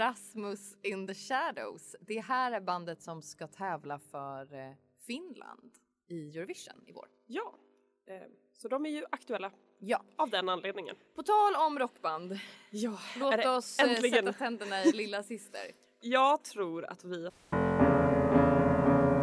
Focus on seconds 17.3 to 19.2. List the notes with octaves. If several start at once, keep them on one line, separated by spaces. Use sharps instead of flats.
F1
E2 C#3
F1
E2 C#3
F1
E2 C#3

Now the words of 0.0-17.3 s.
Rasmus in the Shadows. Det här är bandet som ska tävla för eh, Finland i Eurovision i vår. Ja, eh, så de är ju aktuella Ja, av den anledningen. på tal om rockband. Ja, Låt oss eh, äntligen. sätta tänderna i lilla syster. Jag tror att vi